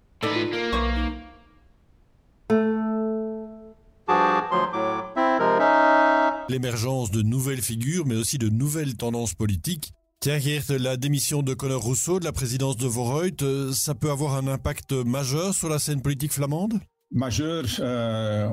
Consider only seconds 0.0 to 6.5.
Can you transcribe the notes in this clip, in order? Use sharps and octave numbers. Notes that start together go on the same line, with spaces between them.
A2 D#4 A4 B4 D5 D#5
F4
A#3 A#4
B1 E3 C5 C#6
D#4
A3
G2 F3 F#4 G#4 A5 D6
D2 F3 F#3 C6
A2 F#3 D6
C4 E4 E5
C3 F3 G#3 A#4
C#4 D#4 E5